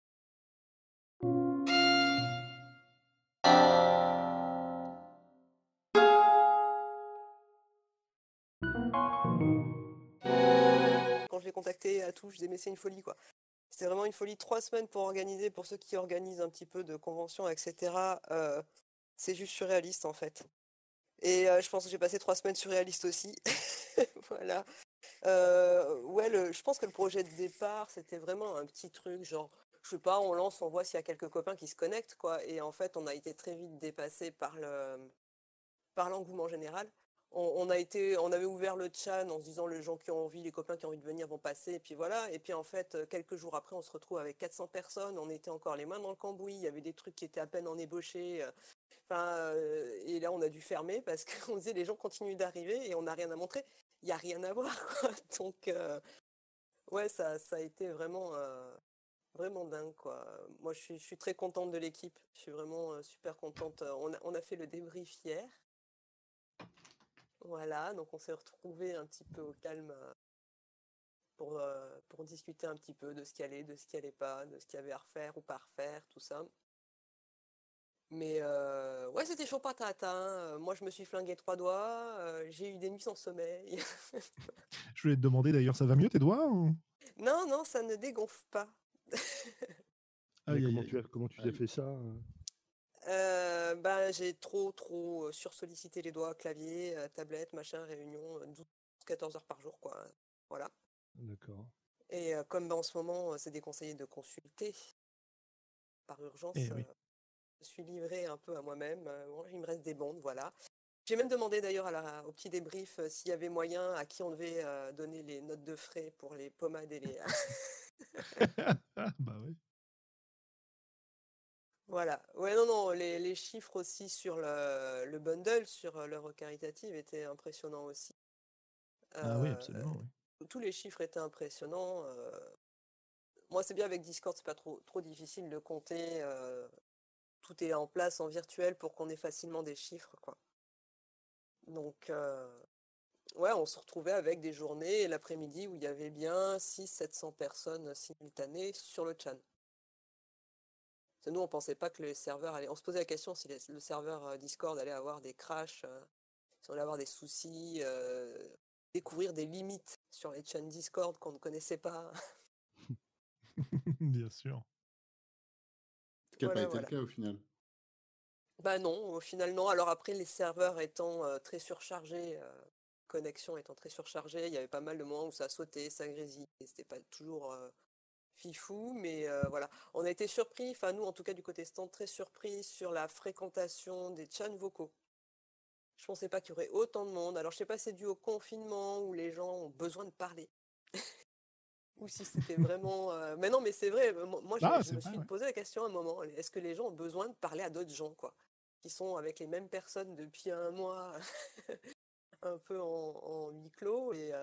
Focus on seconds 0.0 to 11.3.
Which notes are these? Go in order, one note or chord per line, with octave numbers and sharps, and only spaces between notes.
B2 C#4 F4
F5
F2 C3 D4 F#4 D5 B5
G#4 F5
B1 E4 F#6
A#3 B3
C#5 F5 G#5 C6 C#6
C#6
B2 D#3 F3 A#3
G#2 B2 D#3 D#4 C#7
C3 F#3 A#3 F#4 B4 F#5 G#5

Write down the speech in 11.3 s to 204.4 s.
quand je les contactais, à tous, je disais mais c'est une folie, quoi. C'était vraiment une folie. Trois semaines pour organiser, pour ceux qui organisent un petit peu de conventions, etc. Euh, c'est juste surréaliste en fait. Et je pense que j'ai passé trois semaines surréalistes aussi. voilà. Ouais, je pense que le projet de départ, c'était vraiment un petit truc, genre, je sais pas, on lance, on voit s'il y a quelques copains qui se connectent, quoi. Et en fait, on a été très vite dépassé par le par l'engouement général. On, avait ouvert le chat en se disant les gens qui ont envie, les copains qui ont envie de venir vont passer, et puis voilà. Et puis en fait, quelques jours après, on se retrouve avec 400 personnes, on était encore les mains dans le cambouis, il y avait des trucs qui étaient à peine en ébauché. Enfin, euh, et là, on a dû fermer parce qu'on disait les gens continuent d'arriver et on n'a rien à montrer. Il n'y a rien à voir. Donc, euh, ouais, ça, a été vraiment, euh, dingue. Moi, je suis, je suis très contente de l'équipe. Je suis vraiment super contente. On a, on a fait le débrief hier. Voilà, donc on s'est retrouvé un petit peu au calme pour, pour discuter un petit peu de ce qui allait, de ce qui allait pas, de ce qu'il y avait à refaire ou pas à refaire, tout ça. Mais euh, ouais, c'était chaud patate. Hein. Euh, moi, je me suis flingué trois doigts. Euh, j'ai eu des nuits sans sommeil. je voulais te demander d'ailleurs, ça va mieux tes doigts Non, non, ça ne dégonfle pas. comment, tu as, comment tu fait ça bah, J'ai trop, trop sursollicité les doigts, clavier, tablette, machin, réunion, 12-14 heures par jour. quoi. Voilà. D'accord. Et comme bah, en ce moment, c'est déconseillé de consulter par urgence. Eh je suis livrée un peu à moi-même. Euh, il me reste des bandes, voilà. J'ai même demandé d'ailleurs au petit débrief euh, s'il y avait moyen à qui on devait euh, donner les notes de frais pour les pommades et les. bah oui. Voilà. Ouais, non, non, les, chiffres aussi sur le, bundle, sur l'œuvre caritative étaient impressionnants aussi. ah oui, absolument. Tous les chiffres étaient impressionnants. moi, c'est bien avec Discord, c'est pas trop, trop difficile de compter tout est en place en virtuel pour qu'on ait facilement des chiffres. Quoi. Donc, euh, ouais, on se retrouvait avec des journées l'après-midi où il y avait bien 600-700 personnes simultanées sur le chat. Nous, on ne pensait pas que les serveurs allaient. On se posait la question si le serveur euh, Discord allait avoir des crashs, euh, si on allait avoir des soucis, découvrir des limites sur les chats Discord qu'on ne connaissait pas. Bien sûr. Ce qui n'a pas été le cas au final. Bah non, au final non. Alors après, les serveurs étant euh, très surchargés, euh, connexion étant très surchargée, il y avait pas mal de moments où ça sautait, ça grésillait. C'était pas toujours euh, fifou, mais voilà. On a été surpris, enfin nous en tout cas du côté stand, très surpris sur la fréquentation des chats vocaux. Je pensais pas qu'il y aurait autant de monde. Alors je sais pas si c'est dû au confinement où les gens ont besoin de parler ou si c'était vraiment. Euh, mais non, mais c'est vrai. Moi, je, ah, me suis posé la question à un moment est-ce que les gens ont besoin de parler à d'autres gens, quoi, qui sont avec les mêmes personnes depuis un mois un peu en, huis clos? Et